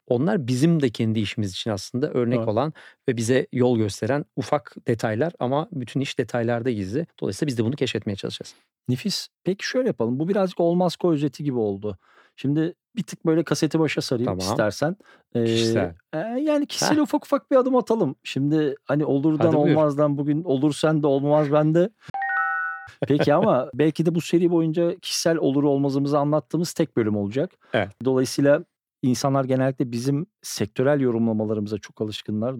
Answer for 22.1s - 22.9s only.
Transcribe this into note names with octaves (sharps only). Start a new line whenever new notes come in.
G5
A#6
F#6
E6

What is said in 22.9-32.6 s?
Peki ama belki de bu seri boyunca kişisel olur olmazımızı anlattığımız tek bölüm olacak. Evet. Dolayısıyla insanlar genellikle bizim sektörel yorumlamalarımıza çok alışkınlar.